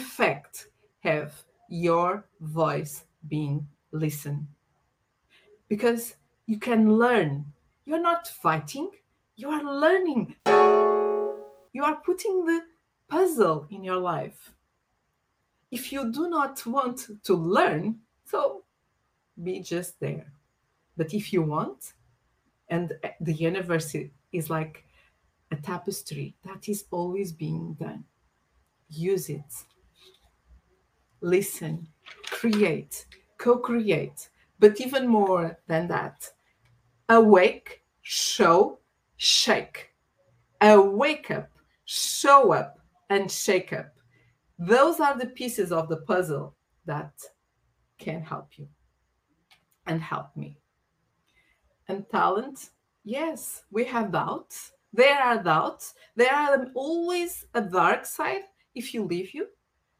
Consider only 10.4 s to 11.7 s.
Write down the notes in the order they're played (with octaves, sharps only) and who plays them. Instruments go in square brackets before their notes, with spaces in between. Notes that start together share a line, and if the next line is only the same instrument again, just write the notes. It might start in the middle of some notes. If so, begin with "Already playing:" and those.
[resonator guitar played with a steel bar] A3 F#4 G#4 C#5 D5